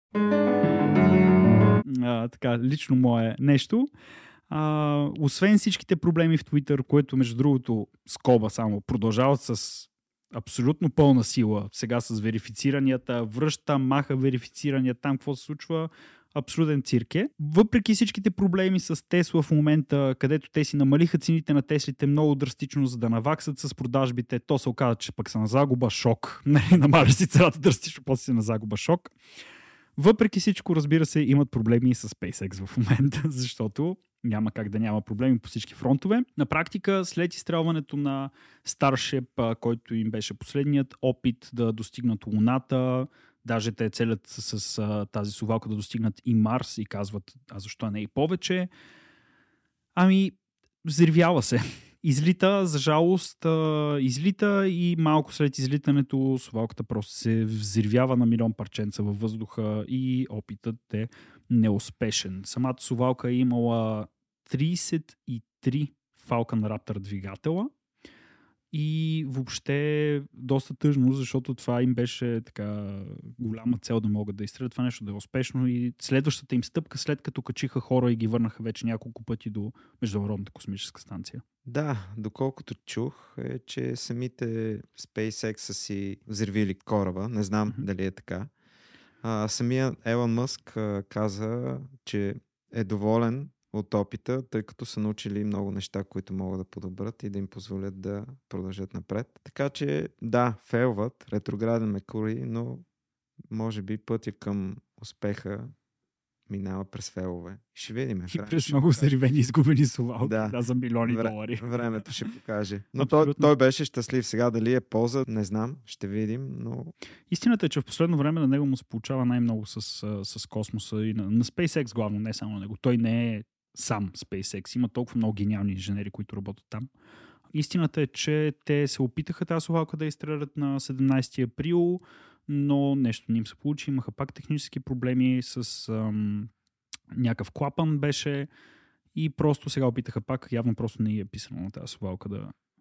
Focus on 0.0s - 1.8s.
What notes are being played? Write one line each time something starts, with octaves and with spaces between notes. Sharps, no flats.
G#2 G#3
D4
B3
E3
D3
F#2
F#3
F#2
A2 D4
G#3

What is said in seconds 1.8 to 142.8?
а, така, лично мое нещо. А, освен всичките проблеми в Twitter, което между другото скоба само продължават с абсолютно пълна сила. Сега с верифициранията, връща, маха верифицирания, там какво се случва, абсолютен цирк е. Въпреки всичките проблеми с Тесла в момента, където те си намалиха цените на Теслите много драстично, за да наваксат с продажбите, то се оказа, че пък са на загуба шок. Нали, намаля си цената драстично, после си на загуба шок. Въпреки всичко, разбира се, имат проблеми и с SpaceX в момента, защото няма как да няма проблеми по всички фронтове. На практика, след изстрелването на Starship, който им беше последният опит да достигнат Луната, Даже те целят с, с тази сувалка да достигнат и Марс и казват, а защо не и повече? Ами, взривява се. Излита, за жалост, излита и малко след излитането сувалката просто се взривява на милион парченца във въздуха и опитът е неуспешен. Самата сувалка е имала 33 Falcon Raptor двигателя, и въобще доста тъжно, защото това им беше така голяма цел да могат да изстрелят това нещо да е успешно и следващата им стъпка, след като качиха хора и ги върнаха вече няколко пъти до Международната космическа станция. Да, доколкото чух, е, че самите SpaceX са си взривили кораба. Не знам mm-hmm. дали е така. А, самия Елон Мъск а, каза, че е доволен от опита, тъй като са научили много неща, които могат да подобрят и да им позволят да продължат напред. Така че, да, фейлват, ретрограден Меркурий, но може би пътя към успеха минава през фейлове. Ще видим. И през много заривени изгубени слова да. да, за милиони Вре, долари. Времето ще покаже. Но той, той беше щастлив. Сега дали е полза, не знам. Ще видим, но... Истината е, че в последно време на него му се получава най-много с, с космоса и на, на SpaceX главно, не само на него. Той не е сам SpaceX. Има толкова много гениални инженери, които работят там. Истината е, че те се опитаха тази совалка да изстрелят на 17 април, но нещо не им се получи. Имаха пак технически проблеми с ам, някакъв клапан беше и просто сега опитаха пак, явно просто не е писано на тази совалка да,